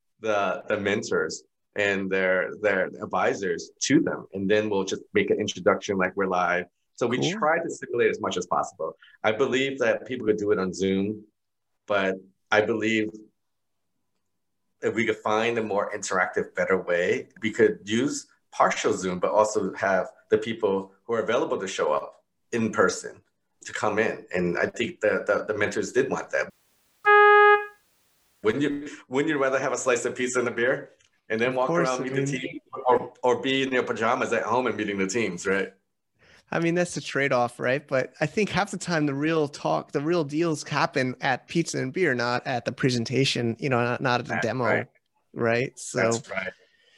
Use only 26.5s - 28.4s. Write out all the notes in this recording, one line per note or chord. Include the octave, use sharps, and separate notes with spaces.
G#4